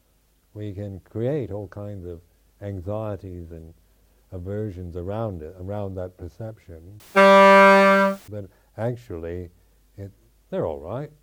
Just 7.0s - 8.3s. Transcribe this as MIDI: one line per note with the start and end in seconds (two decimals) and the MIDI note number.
7.16 8.07 55